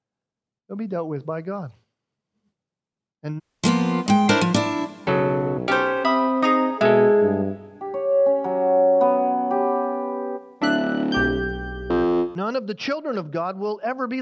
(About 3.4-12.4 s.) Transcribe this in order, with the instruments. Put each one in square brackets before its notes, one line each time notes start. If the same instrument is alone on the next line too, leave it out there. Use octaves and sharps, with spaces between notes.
[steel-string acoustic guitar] F3 A#3 B3 F4
G#3 G5
D4 E4 A#4 C5 C#5
F3
D4 E4
[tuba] B1 [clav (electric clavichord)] C#3 F#3 A4
[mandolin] C#4 A4 C5 [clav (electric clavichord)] G4
[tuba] C4 [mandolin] E5 B5 D#6
[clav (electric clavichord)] D#4 [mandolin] G#4 A#5 D#6
[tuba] B2 [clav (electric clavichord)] G#3 A4 [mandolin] E4 [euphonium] G#4
[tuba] G2
[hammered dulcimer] G4
C#5
C#4
F#3
B3
G4
[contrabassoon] D1 [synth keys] D4 E5 F#6
[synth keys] B1 G4 G6
[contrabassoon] F2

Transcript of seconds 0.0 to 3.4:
They'll be dealt with by God. And